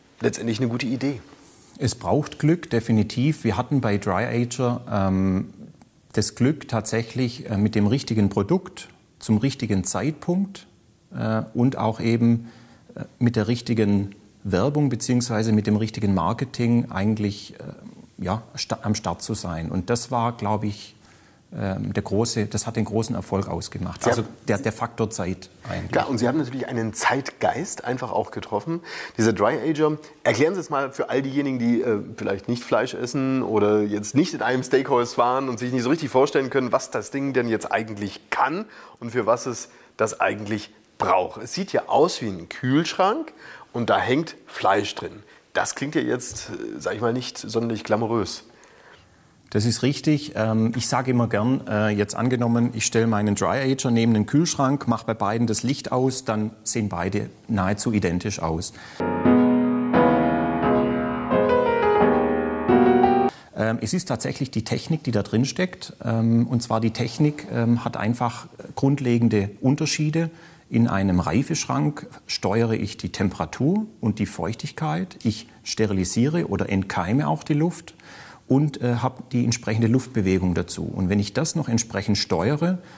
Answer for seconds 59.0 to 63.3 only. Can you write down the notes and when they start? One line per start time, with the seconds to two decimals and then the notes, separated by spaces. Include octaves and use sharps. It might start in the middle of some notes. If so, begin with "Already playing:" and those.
Already playing: F#2 D3 F3 G#3 B3 A#4
59.25 B2 G#3 B3
59.93 D#2 C#3 E3 G#3 B3 B4
60.63 C#2 B2 G#3
61.31 B2 G#3 B3 C5
61.49 B4
61.66 A#4
61.82 G#4
61.95 G#4
62.00 D#2 D#3 G#3 B3 G4
62.68 B2 G3 A#3 F#4
62.86 F#4
63.03 G4